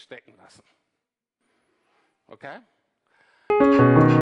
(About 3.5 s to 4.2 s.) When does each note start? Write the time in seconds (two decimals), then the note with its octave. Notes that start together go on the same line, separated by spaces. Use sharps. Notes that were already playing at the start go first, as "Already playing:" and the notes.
Already playing: G#4
3.60 C#4
3.79 B2
3.96 D#3